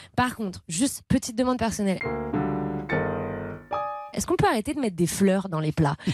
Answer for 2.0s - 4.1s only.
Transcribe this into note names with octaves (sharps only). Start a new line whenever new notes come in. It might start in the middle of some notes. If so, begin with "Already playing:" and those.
D2 A#3 C7
C#2 D3 F#3 G3
G1 D#3 D#4 G#4 A6 C#7
D5 G#5 D#6